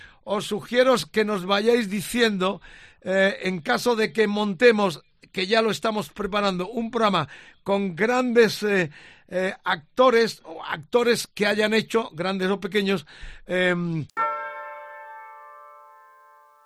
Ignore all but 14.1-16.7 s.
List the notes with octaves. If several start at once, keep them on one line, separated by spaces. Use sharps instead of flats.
A4 C5 D5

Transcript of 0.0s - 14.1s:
os sugiero que nos vayáis diciendo eh, en caso de que montemos que ya lo estamos preparando, un programa con grandes eh, eh, actores o actores que hayan hecho, grandes o pequeños, eh,